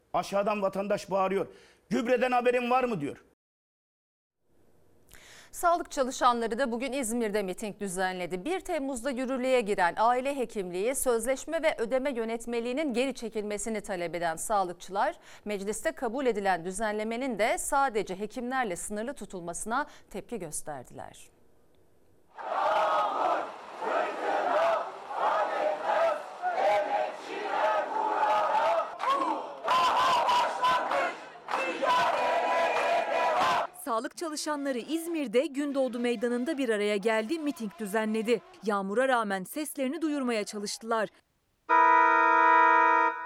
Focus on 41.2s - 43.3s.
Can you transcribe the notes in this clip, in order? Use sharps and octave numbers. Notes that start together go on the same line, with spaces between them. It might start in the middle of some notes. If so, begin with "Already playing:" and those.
E4 A#4 B4 D#6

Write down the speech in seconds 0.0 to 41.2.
Aşağıdan vatandaş bağırıyor. Gübreden haberin var mı diyor. Sağlık çalışanları da bugün İzmir'de miting düzenledi. 1 Temmuz'da yürürlüğe giren aile hekimliği, sözleşme ve ödeme yönetmeliğinin geri çekilmesini talep eden sağlıkçılar, mecliste kabul edilen düzenlemenin de sadece hekimlerle sınırlı tutulmasına tepki gösterdiler. Sağlık çalışanları İzmir'de Gündoğdu Meydanı'nda bir araya geldi, miting düzenledi. Yağmura rağmen seslerini duyurmaya çalıştılar.